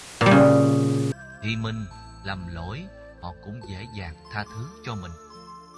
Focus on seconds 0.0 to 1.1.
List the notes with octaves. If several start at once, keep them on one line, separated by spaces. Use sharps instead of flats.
A#2
G3
C#3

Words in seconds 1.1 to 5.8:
thì mình làm lỗi, họ cũng dễ dàng tha thứ cho mình.